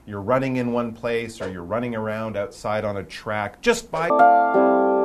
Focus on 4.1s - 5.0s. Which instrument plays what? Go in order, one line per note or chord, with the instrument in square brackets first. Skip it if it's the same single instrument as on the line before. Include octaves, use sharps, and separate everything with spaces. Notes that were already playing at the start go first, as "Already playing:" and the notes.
Already playing: [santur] A3 C4 E4 D5
F5
G3 C4 E4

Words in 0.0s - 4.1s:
You're running in one place or you're running around outside on a track just by